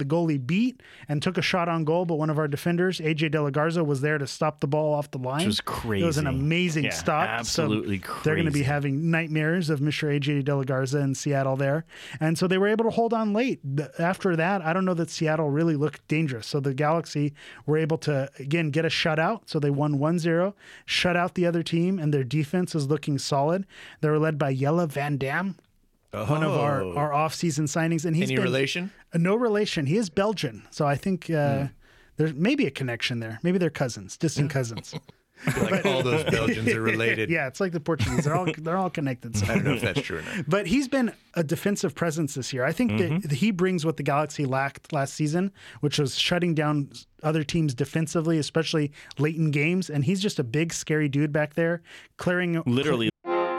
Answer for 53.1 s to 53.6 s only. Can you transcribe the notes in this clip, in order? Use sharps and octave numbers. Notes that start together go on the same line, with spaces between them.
F3 G#3 C4 F4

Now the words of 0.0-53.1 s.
goalie beat and took a shot on goal, but one of our defenders, AJ De La Garza, was there to stop the ball off the line. was crazy. It was an amazing Yeah, stop. absolutely so They're going to be having nightmares of Mr. AJ De La Garza in Seattle there. And so they were able to hold on late. After that, I don't know that Seattle really looked dangerous. So the Galaxy were able to, again, get a shutout. So they won 1 0, shut out the other team, and their defense is looking solid. They were led by Jelle Van Damme, one of our, Oh. our off-season signings. And he's Any been- relation? Uh, no relation. He is Belgian. So I think uh, there's maybe a connection there. Maybe they're cousins, distant cousins. like all those Belgians are related. yeah, it's like the Portuguese. They're all they're all connected. So. I don't know if that's true or not. But he's been a defensive presence this year. I think that mm-hmm. he brings what the Galaxy lacked last season, which was shutting down other teams defensively, especially late in games. And he's just a big, scary dude back there, clearing. Literally